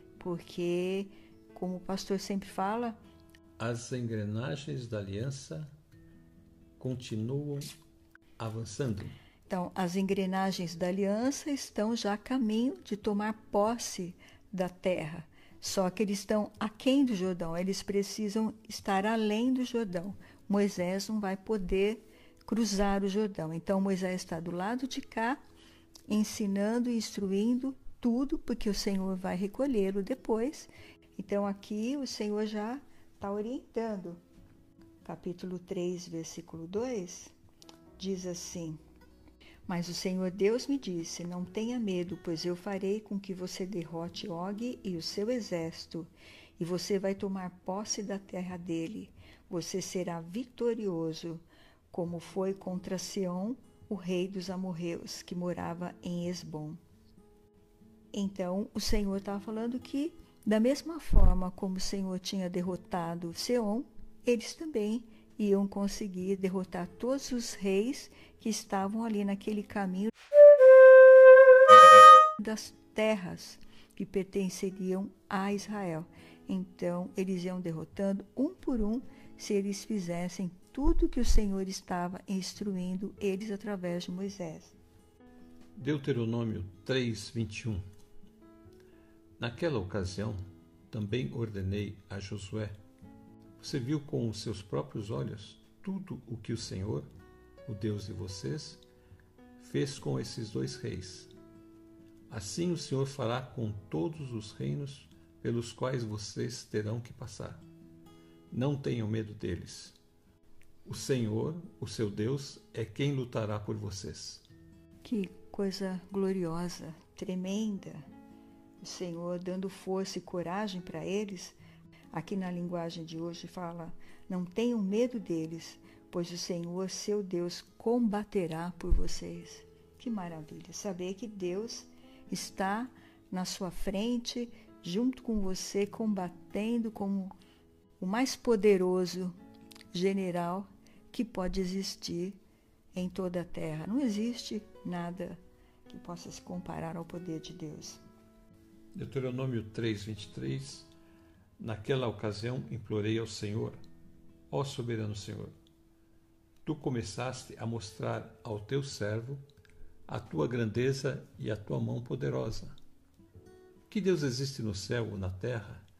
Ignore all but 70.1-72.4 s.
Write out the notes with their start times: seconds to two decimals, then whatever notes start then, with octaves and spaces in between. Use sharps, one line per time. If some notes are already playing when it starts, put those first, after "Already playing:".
70.33 D5
70.58 C5
71.68 D#5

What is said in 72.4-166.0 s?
das terras que pertenceriam a Israel. Então eles iam derrotando um por um se eles fizessem tudo que o Senhor estava instruindo eles através de Moisés. Deuteronômio 3, 21 Naquela ocasião, também ordenei a Josué: Você viu com os seus próprios olhos tudo o que o Senhor, o Deus de vocês, fez com esses dois reis. Assim o Senhor fará com todos os reinos pelos quais vocês terão que passar. Não tenham medo deles. O Senhor, o seu Deus, é quem lutará por vocês. Que coisa gloriosa, tremenda o Senhor dando força e coragem para eles. Aqui na linguagem de hoje fala: não tenham medo deles, pois o Senhor, seu Deus, combaterá por vocês. Que maravilha saber que Deus está na sua frente, junto com você, combatendo como o mais poderoso general que pode existir em toda a terra. Não existe nada que possa se comparar ao poder de Deus. Deuteronômio 3, 23. Naquela ocasião implorei ao Senhor, ó soberano Senhor, tu começaste a mostrar ao teu servo a tua grandeza e a tua mão poderosa. Que Deus existe no céu ou na terra